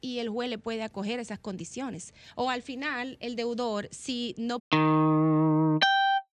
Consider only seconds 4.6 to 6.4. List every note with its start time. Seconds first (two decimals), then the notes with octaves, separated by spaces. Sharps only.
4.73 D#3
5.83 G5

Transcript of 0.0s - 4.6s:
y el juez le puede acoger esas condiciones. O al final, el deudor, si no